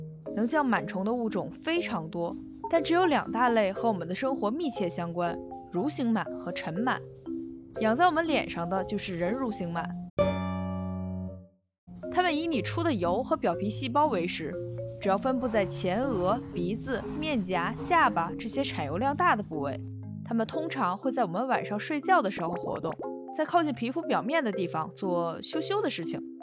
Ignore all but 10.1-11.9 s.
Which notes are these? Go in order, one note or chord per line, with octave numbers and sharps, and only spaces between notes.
F#2 D5